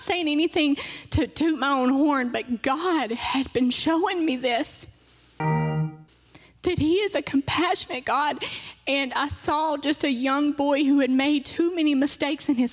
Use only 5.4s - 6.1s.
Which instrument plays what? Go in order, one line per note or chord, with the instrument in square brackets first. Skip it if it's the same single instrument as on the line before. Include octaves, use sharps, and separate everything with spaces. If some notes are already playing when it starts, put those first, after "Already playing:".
Already playing: [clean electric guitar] D#3 G4 A#4
D#2